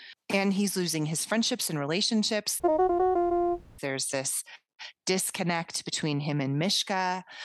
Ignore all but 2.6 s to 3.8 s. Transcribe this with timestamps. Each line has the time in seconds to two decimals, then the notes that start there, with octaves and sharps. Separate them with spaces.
2.64 F4
2.68 D#4
2.78 F#4
2.89 F4
2.99 F#4
3.15 F4
3.31 F4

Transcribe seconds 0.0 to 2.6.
and he's losing his friendships and relationships.